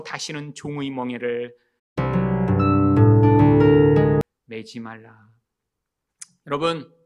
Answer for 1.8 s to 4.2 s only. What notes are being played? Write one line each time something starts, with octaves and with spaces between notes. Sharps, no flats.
C2
F#3
G2
E6
A2
D4
D2
A#4
G#3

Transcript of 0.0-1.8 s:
다시는 종의 멍에를